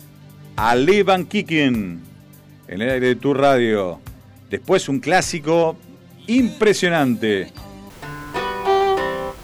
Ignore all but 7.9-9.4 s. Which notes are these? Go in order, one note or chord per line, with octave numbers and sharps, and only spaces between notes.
D3
G3 B3 F#4 B4
G2 G4
E3 G3 C4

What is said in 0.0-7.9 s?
A Live and Kicking. En el aire de tu radio. Después un clásico impresionante.